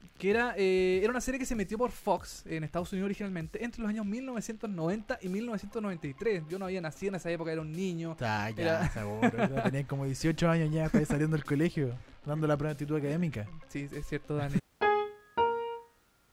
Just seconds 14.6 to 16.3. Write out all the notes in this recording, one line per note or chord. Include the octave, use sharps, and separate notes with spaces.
G#4 G#5
A#4 A#5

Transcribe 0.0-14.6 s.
Que era, eh, era una serie que se metió por Fox en Estados Unidos originalmente entre los años 1990 y 1993. Yo no había nacido en esa época, era un niño. Ya, ya, Era- seguro. Tenía como 18 años ya, estáis saliendo del colegio, dando la prueba de actitud académica. Sí, es cierto, Dani.